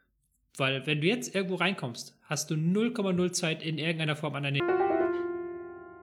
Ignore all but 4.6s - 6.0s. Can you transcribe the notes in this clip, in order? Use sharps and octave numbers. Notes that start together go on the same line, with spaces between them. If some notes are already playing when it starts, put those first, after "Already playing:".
Already playing: F4
F#4
G4
E4
F4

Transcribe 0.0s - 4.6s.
Weil wenn du jetzt irgendwo reinkommst, hast du 0,0 Zeit in irgendeiner Form an einer